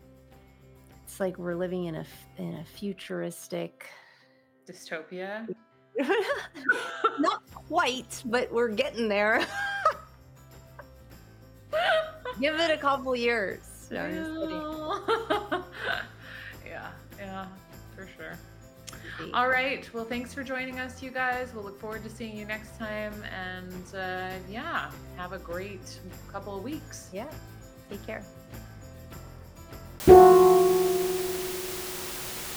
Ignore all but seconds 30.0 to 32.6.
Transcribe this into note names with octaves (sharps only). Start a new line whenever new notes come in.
F4 F#4 A4